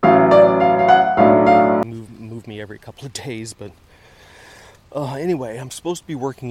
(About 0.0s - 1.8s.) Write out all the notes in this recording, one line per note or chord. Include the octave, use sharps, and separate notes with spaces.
A1 A2 F#3 C#4 F5
D5
F5
F5
F#5
B1 A2 F#3 A3 D4 F5
F5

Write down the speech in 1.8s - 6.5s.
move move me every couple of days, but uh, anyway, I'm supposed to be working